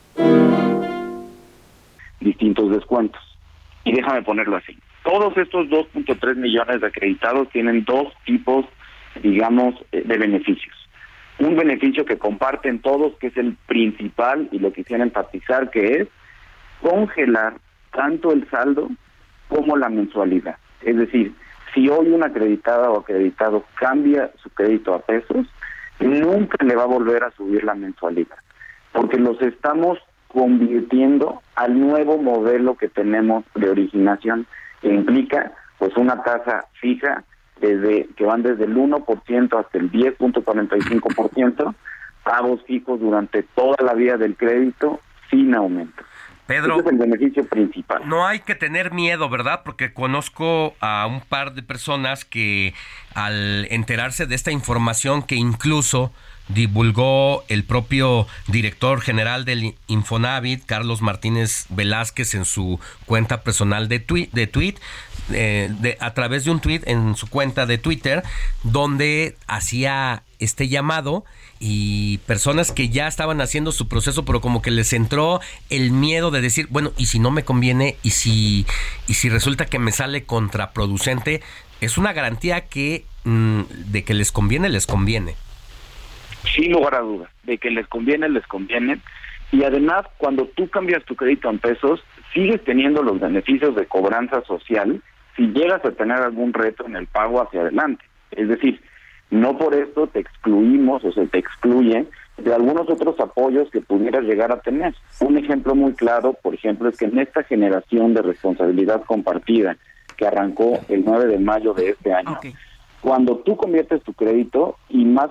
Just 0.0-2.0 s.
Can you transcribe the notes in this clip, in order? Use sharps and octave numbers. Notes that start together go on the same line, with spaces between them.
D#3 G3 B3 E4
F4
F4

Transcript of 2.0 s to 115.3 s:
distintos descuentos. Y déjame ponerlo así. Todos estos 2.3 millones de acreditados tienen dos tipos digamos, eh, de beneficios. Un beneficio que comparten todos, que es el principal, y lo quisiera enfatizar, que es congelar tanto el saldo como la mensualidad. Es decir, si hoy una acreditada o acreditado cambia su crédito a pesos, nunca le va a volver a subir la mensualidad, porque los estamos convirtiendo al nuevo modelo que tenemos de originación, que implica pues una tasa fija desde que van desde el 1% hasta el 10.45%, pagos fijos durante toda la vida del crédito sin aumento. Pedro, Ese es el beneficio principal. No hay que tener miedo, ¿verdad? Porque conozco a un par de personas que al enterarse de esta información que incluso divulgó el propio director general del Infonavit, Carlos Martínez Velázquez, en su cuenta personal de tweet, de eh, de, a través de un tweet en su cuenta de Twitter, donde hacía este llamado y personas que ya estaban haciendo su proceso, pero como que les entró el miedo de decir, bueno, y si no me conviene, y si, y si resulta que me sale contraproducente, es una garantía que mm, de que les conviene, les conviene. Sin lugar a dudas, de que les conviene, les conviene. Y además, cuando tú cambias tu crédito en pesos, sigues teniendo los beneficios de cobranza social si llegas a tener algún reto en el pago hacia adelante. Es decir, no por esto te excluimos o se te excluye de algunos otros apoyos que pudieras llegar a tener. Un ejemplo muy claro, por ejemplo, es que en esta generación de responsabilidad compartida que arrancó el 9 de mayo de este año, cuando tú conviertes tu crédito y más